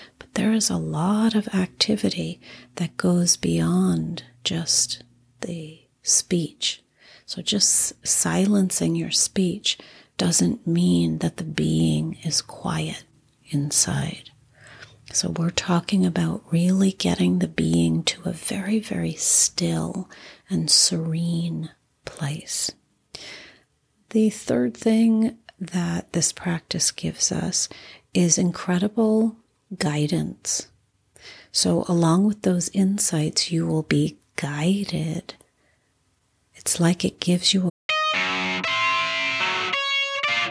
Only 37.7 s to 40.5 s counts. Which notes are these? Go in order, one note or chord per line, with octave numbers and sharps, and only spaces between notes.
D#5
F#2
E5 C6
F#3 A3
C#5
F4 D5